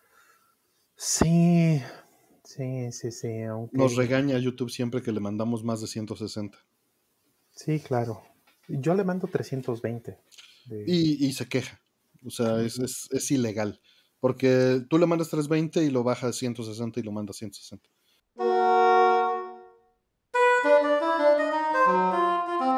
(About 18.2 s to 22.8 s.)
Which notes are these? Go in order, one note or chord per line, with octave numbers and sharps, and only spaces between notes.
A#3 F#4 A#4
B4
D4
D5
E4
D4
D#5
D#4
C5
F#3
F4
F4
C4